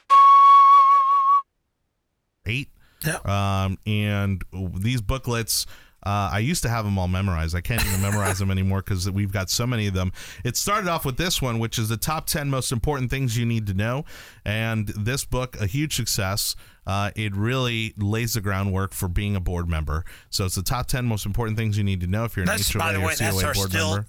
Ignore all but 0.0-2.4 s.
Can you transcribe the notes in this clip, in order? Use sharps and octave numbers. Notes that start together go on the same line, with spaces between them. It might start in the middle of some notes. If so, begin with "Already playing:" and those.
C#6